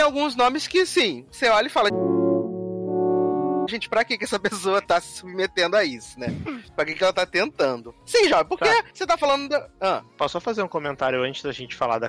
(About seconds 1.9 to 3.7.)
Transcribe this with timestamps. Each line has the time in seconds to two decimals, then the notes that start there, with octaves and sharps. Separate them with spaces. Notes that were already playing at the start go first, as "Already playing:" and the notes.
Already playing: A2 F#3
1.98 C#4 F4
2.41 A2 F#3
2.85 D4 F#4
3.27 C#3 F#3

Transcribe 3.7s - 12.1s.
gente, pra que, que essa pessoa tá se submetendo a isso, né? pra que, que ela tá tentando? Sim, Jovem, porque Tá. você tá falando da... Ah, Posso só fazer um comentário antes da gente falar da